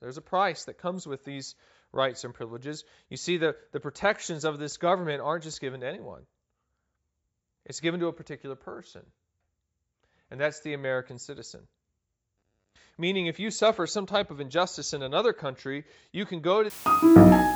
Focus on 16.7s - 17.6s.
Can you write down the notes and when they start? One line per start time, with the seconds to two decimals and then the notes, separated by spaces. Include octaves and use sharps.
16.86 D#6
17.02 E4
17.16 B1
17.32 G#5